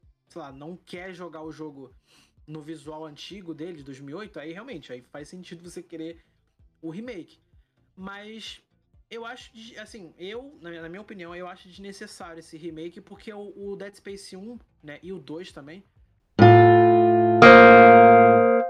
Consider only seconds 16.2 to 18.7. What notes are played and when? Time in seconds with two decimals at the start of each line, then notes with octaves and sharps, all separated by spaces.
16.39 A2 F4
17.42 A#3 C5 F5 D#6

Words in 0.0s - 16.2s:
sei lá, não quer jogar o jogo no visual antigo dele, de 2008, aí realmente, aí faz sentido você querer o remake. Mas eu acho, assim, eu, na minha opinião, eu acho desnecessário esse remake, porque o, o Dead Space 1, né, e o 2 também,